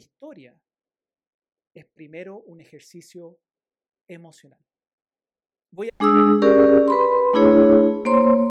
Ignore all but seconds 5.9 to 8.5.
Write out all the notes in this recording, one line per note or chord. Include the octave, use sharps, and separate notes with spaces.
G#3 D4 G#4 D#6 E6
C#4 G4 G#4 A#4 D5
B4 B5 C6
A3 D4 E4 G#4 C#5
A#3 C5 C#5 C6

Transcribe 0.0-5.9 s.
historia es primero un ejercicio emocional. Voy